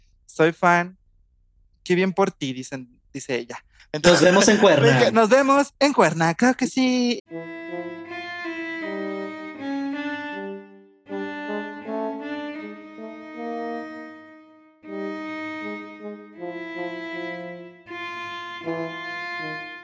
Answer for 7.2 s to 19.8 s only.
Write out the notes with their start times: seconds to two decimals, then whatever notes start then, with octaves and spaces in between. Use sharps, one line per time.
7.31 E3 E4
7.69 F3
8.07 F4
8.45 E4
8.82 G3 D#4
9.58 C#4
9.96 D4
10.33 G3
11.09 G3 D4
11.47 G#3
11.84 A3 C#4
12.22 D4
12.59 G#3 D#4
12.98 A3
13.36 A#3
14.87 G3 D#4
15.62 G#3
16.00 G#3
16.37 F3 E4
16.75 F3
17.13 F3
17.89 F4
18.64 E3 F4
19.40 D#3